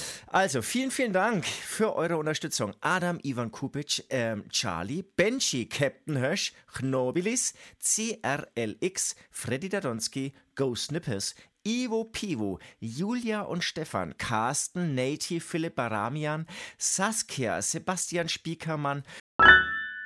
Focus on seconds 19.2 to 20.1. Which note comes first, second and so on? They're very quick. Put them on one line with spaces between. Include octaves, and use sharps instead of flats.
E6 G#6 F#6 A6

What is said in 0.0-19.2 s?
Also, vielen, vielen Dank für eure Unterstützung. Adam, Ivan Kupic, ähm, Charlie, Benji, Captain Hirsch, Knobilis, CRLX, Freddy Dadonski, Go Snippers, Ivo Pivo, Julia und Stefan, Carsten, Nati, Philipp Baramian, Saskia, Sebastian Spiekermann,